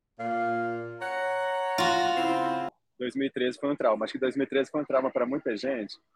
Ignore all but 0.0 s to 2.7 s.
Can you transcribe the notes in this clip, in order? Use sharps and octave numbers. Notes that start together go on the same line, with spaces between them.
A#2 F5
C#5 F#5 A#5
F4 F#4
C#3 C4 E4